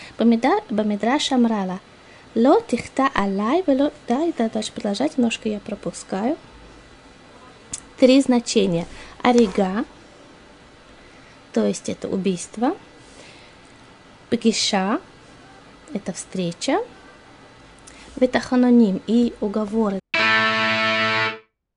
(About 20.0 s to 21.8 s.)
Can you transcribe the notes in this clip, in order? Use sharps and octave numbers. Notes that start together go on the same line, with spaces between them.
A3 E4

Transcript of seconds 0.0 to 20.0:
Бамидраш Амрала. Ло тихта алай, вело... Да, и дальше продолжать, немножко я пропускаю. Три значения. Арига, то есть это убийство. Пгиша, это встреча. Ветаханоним и уговоры.